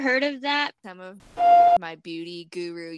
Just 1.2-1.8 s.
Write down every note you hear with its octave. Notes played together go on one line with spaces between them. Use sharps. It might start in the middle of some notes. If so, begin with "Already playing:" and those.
F5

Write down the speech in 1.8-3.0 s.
my beauty guru